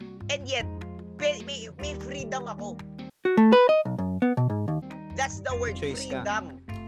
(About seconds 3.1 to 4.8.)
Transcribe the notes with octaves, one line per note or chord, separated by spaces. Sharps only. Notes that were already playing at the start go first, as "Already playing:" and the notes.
F#4
A3
B4
D#5
B1
F#2
B3
B2
G#2
D#2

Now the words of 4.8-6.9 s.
That's the word, Choice ka. freedom.